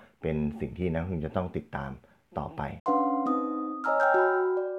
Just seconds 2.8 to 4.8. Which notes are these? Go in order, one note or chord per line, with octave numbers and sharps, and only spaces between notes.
C#4 D4 B4 F5 F#5 C6
C4 D#4 D#6
C#5 D#5 G#5 A#5 E6 F6
G5 E6 F6 G6
F#4 B5
D5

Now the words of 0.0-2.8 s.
เป็นสิ่งที่นักลงทุนจะต้องติดตามต่อไป